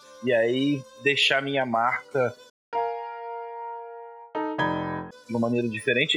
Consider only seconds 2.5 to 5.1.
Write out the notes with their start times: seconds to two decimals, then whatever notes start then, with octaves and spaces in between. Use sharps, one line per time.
2.73 A#4 F5 G#5
4.35 D#4 A4
4.58 F1 D#4 D5 B5 G#6 G7